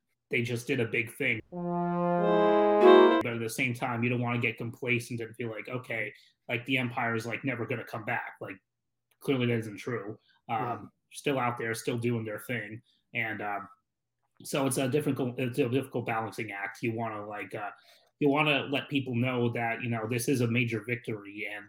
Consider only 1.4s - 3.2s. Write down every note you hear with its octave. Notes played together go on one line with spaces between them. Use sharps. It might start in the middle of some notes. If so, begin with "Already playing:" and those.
F3
G#3 E4 C5
A#3 E4 F#4 C5